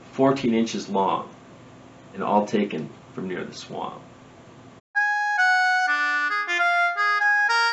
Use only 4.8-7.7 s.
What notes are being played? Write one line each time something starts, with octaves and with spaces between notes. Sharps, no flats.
G#5
F#5
D4
G#4
F4
F5
G#4
G#5
A#4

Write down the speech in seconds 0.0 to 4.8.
14 inches long, and all taken from near the swamp.